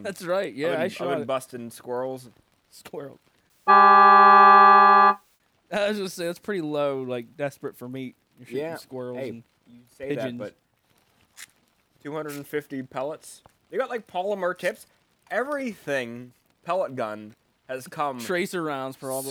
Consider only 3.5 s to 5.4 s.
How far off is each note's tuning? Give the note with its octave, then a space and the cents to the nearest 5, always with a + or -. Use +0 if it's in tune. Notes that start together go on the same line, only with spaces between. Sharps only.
G#3 -40 G4 +0 G#5 +20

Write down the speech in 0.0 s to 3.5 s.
That's right. Yeah, I've been, I I've shot been it. busting squirrels. squirrel.